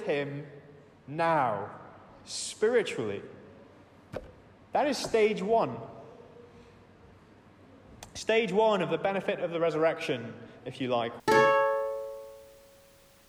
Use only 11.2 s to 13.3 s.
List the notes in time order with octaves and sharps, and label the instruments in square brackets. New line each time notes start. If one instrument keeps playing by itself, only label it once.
[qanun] A4 C#5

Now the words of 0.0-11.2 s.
him now, spiritually. That is stage one. Stage one of the benefit of the resurrection, if you like.